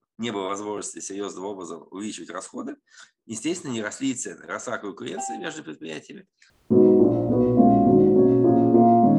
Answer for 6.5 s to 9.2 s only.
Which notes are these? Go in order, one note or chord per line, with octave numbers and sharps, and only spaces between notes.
G#2 F#3 B3 D#4
A#1 A#2 F3
B1 A#2 F#3 B3 F#4
B1 A#2 G#3 C#4 F4
A#1 G#2 D#3 F#3
B2 A#3 C#4
A#2 F3 A#3 C#4 G#4
A#2 F3 A#3 F4
D#3 G#3 C#4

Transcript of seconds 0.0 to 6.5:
не было возможности серьезным образом увеличивать расходы, естественно, не росли цены. Росла конкуренция между предприятиями,